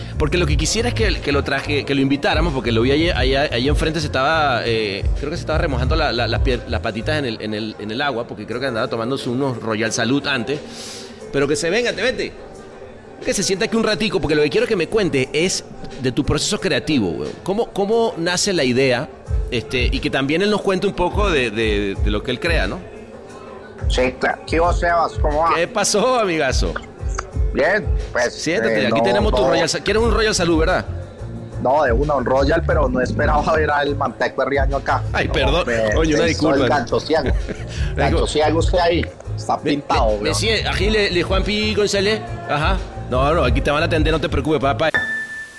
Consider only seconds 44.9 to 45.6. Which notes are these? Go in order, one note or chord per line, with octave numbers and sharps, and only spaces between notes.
A6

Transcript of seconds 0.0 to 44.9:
Porque lo que quisiera es que, que lo traje, que lo invitáramos, porque lo vi allá, allá, allá enfrente, se estaba. eh, creo que se estaba remojando la- la- las pier- las patitas en el, en, el, en el agua, porque creo que andaba tomándose unos Royal Salud antes. Pero que se venga, te vete. Que se sienta aquí un ratico, porque lo que quiero que me cuente es de tu proceso creativo, weón. ¿Cómo, ¿Cómo nace la idea? Este, y que también él nos cuente un poco de, de- de lo que él crea, ¿no? Sí, claro. ¿Qué vos, Sebas? ¿Cómo va? ¿Qué pasó, amigazo? Bien, pues. Siéntate, eh, aquí no, tenemos tu no, Royal Salud. ¿Quieres un Royal Salud, verdad? No, de una, un Royal, pero no esperaba ver al manteco de Riaño acá. Ay, No, perdón. me- Oye, una disculpa. Soy gancho ciego. gancho ciego usted ahí. Está pintado, sigue, aquí le, le Juan Pi González. Ajá. No, no, aquí te van a atender, no te preocupes, papá.